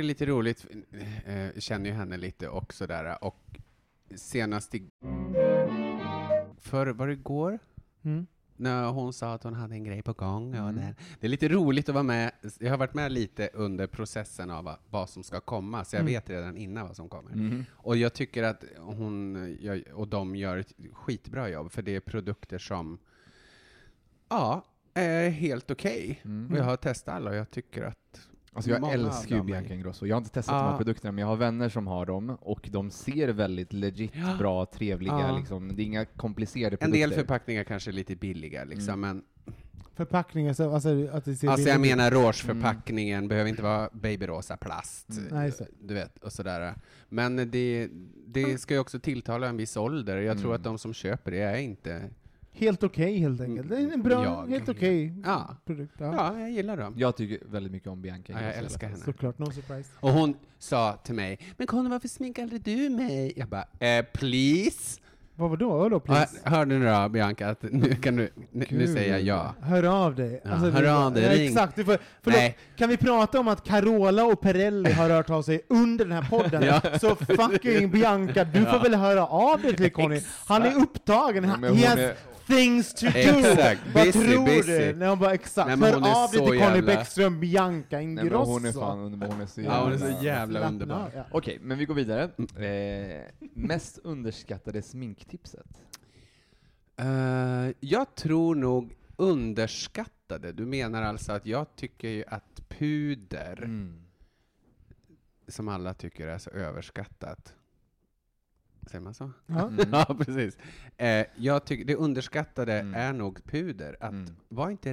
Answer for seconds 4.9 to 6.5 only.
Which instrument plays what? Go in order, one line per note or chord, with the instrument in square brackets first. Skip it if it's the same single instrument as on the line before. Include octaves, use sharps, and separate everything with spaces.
[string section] C2 C3 F#3
[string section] D#3 G3 A#3 D#4 [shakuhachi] C5
[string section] A#2 A3 D4 F#4 A4
G2 D#3 A3 D#4 G4
[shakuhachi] D#5